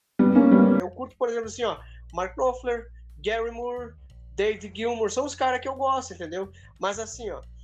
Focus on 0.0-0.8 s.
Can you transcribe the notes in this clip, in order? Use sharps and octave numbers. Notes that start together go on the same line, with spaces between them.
G3 B3
A#3 C#4
G3 B3